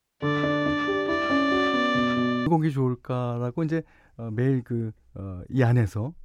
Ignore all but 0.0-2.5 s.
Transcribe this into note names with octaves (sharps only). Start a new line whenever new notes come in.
D3 D5
D4
D4
G4
E4 D5
C#4
F#4
B3
B2
B2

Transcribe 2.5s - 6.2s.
곡이 좋을까라고 이제 어, 매일 그이 어, 안에서